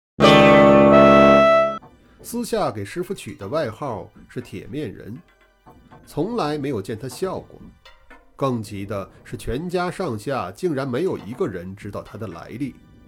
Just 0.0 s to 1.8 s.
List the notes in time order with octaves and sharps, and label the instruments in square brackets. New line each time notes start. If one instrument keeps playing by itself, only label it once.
[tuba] C#2 [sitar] D#3 A3 D5
[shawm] E5